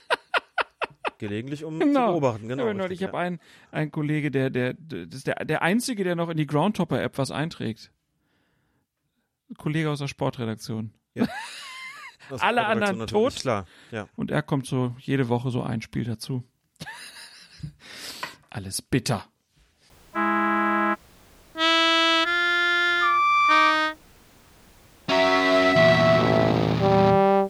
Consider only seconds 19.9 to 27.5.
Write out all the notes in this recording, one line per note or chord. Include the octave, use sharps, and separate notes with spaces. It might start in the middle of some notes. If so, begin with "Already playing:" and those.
G#3 E4
E4
F4
D6
D#4
C#4 F#4 A#4 E5
E2 A#2
A1
G3